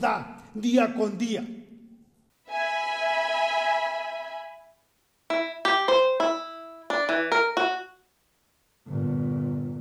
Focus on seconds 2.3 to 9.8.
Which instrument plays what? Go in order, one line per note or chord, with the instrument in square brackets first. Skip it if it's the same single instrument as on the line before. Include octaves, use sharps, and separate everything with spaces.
[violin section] E5 G#5 B5
[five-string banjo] E4
G4
C5
E4
D4
E3
A#4
F#4
[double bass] G1 A#2